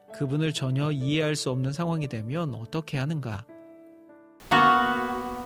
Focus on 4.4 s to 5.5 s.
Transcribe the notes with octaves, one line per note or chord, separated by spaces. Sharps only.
A#3 B3 F#4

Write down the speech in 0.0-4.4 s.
그분을 전혀 이해할 수 없는 상황이 되면 어떻게 하는가?